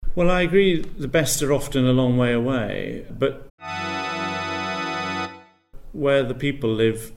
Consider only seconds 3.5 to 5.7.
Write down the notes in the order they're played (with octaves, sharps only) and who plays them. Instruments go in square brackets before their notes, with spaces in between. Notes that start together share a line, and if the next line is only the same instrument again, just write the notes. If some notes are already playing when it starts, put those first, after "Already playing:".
[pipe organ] F#2 E3 E5 F#5 A5 D#6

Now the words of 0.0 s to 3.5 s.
Well, I agree the best are often a long way away, but